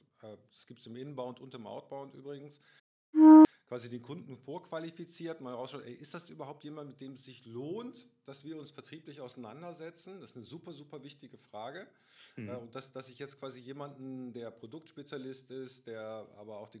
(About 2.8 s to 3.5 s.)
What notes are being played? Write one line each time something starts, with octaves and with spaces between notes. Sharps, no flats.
D#4